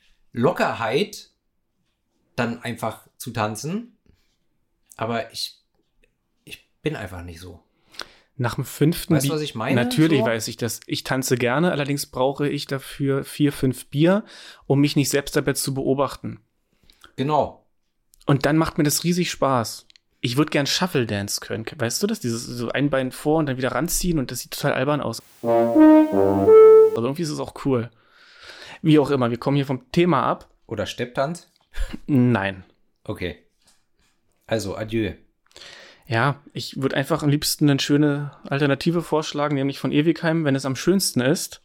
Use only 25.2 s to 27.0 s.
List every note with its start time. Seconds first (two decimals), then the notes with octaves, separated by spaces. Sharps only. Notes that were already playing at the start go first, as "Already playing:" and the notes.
25.44 A#2
25.76 D#4
26.12 G2
26.47 A4